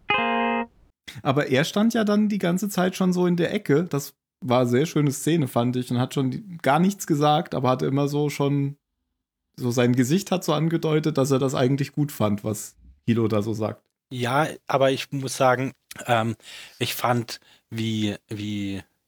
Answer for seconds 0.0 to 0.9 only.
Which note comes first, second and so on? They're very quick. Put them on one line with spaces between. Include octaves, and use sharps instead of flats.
G#4 C5 A#3